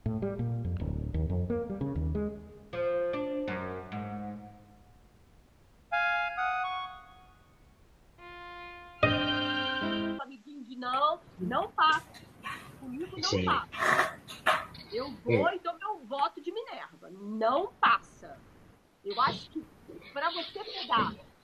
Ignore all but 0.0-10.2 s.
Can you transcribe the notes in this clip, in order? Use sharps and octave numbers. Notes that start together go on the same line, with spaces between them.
A2
G3
A#2
F2
D1
D#2
F2
A#3
G3
C#3
D#2
G#3
F3
D4
F#2
G#2
F5 G#5
F#5 D#6
C#6
F4
G#2 C4 D4 D#5 G5 F6 G6
G#3 E4